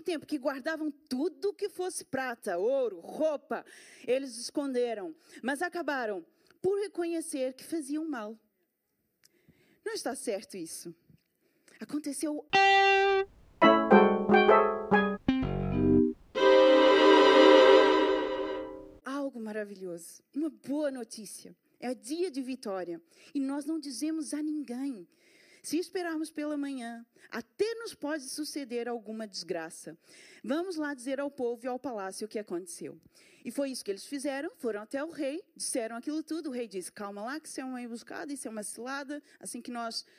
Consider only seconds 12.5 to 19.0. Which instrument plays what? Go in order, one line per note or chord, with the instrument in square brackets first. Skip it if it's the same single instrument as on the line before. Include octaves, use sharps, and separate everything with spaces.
[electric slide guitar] G4
[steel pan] A3 C#4 E4 C#5 E5 B5
G3 G#3 F#4 A4 C5 G5
G#3 F#4 G5
G#4 A4 C5 C#5 E5
G3 G#4 G#5
[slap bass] C4
F#1
[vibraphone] B3 D#4 G4
[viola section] C#4 D#4 G4 A4 C5 B5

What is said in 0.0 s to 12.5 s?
tempo que guardavam tudo que fosse prata, ouro, roupa, eles esconderam. Mas acabaram por reconhecer que faziam mal. Não está certo isso aconteceu